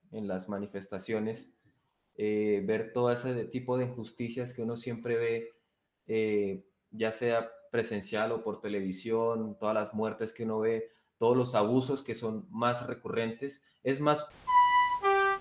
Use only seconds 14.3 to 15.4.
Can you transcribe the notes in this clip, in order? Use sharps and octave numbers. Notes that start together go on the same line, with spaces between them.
B5
G4